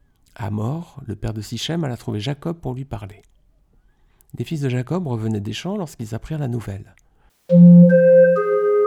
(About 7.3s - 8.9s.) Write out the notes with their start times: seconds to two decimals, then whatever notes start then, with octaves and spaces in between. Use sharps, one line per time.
7.51 F3
7.90 C5
8.37 G#4